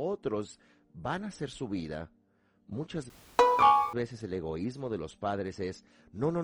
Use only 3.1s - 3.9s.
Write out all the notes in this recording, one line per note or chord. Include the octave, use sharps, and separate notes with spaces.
B4
G#5 C#6 D6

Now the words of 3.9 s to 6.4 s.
veces el egoísmo de los padres es, no, no,